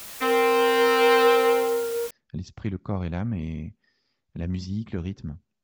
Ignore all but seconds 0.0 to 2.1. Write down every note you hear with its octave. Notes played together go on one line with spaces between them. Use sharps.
C4 A#4